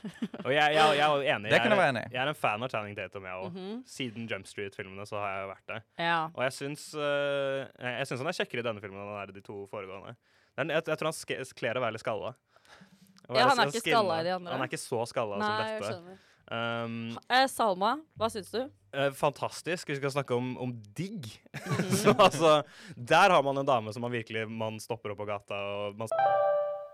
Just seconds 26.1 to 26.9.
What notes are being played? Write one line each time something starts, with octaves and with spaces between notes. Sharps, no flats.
E5
G5
D5